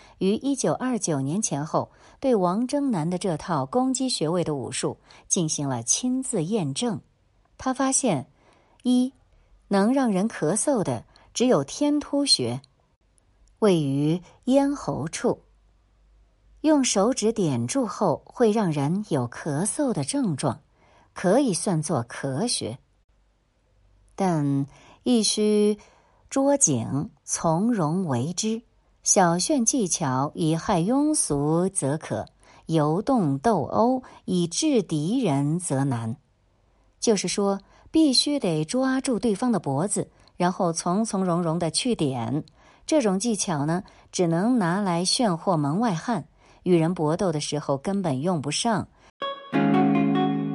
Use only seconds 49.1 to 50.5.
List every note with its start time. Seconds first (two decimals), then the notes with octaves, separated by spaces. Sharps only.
49.22 C#5
49.53 D#2 D#3 G#3 C#4 F4
49.74 F#4
49.95 F4
50.15 F#4